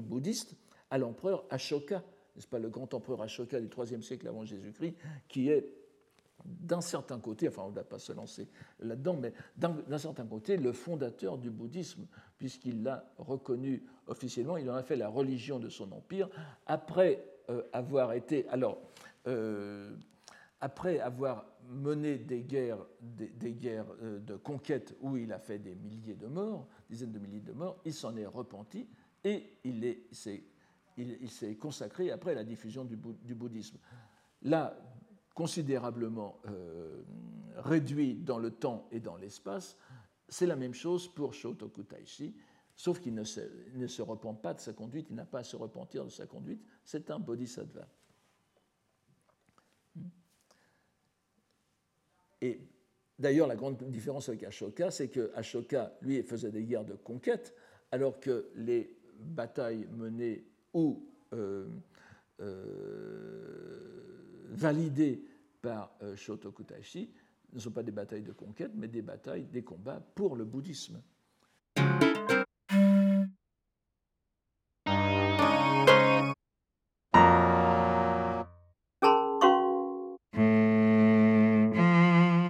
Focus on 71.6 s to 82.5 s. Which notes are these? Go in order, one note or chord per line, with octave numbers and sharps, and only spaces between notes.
C#3 F3 F#3 G#3
C#4 D#4 E4 A4
G#3
G3 C4 A#4 C5
G3
G2 D#4
C#3 G#3 D4 C#6 D#7
G#3 C#4 D#4 B4 C5
F2 A#2 F#3 A#3 A#5
C#4 G#4 A#4 A5 B5 C6
C#4 F#4 B4 F5 C6 C#6
A2
F3